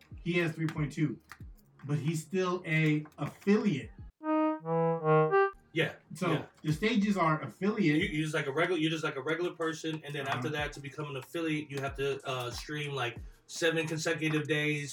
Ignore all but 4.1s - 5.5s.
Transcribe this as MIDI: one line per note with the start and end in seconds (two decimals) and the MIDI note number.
4.23 4.51 63
4.63 4.93 52
5.00 5.25 51
5.31 5.44 67